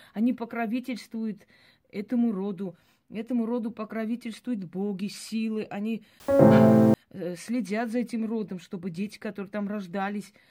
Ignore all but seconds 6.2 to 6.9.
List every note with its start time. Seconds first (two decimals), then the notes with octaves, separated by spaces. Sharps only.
6.28 C#4
6.39 A2 C3 E3 C4